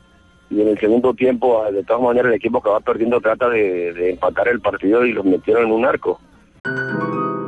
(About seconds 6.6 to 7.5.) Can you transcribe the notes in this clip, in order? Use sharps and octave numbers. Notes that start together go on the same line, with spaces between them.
C3 F#6
F#6
E3 G#3 D#4 F#6
C#6
C3 D#6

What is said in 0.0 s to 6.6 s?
Y en el segundo tiempo, de todas maneras, el equipo que va perdiendo trata de, de empatar el partido y los metieron en un arco.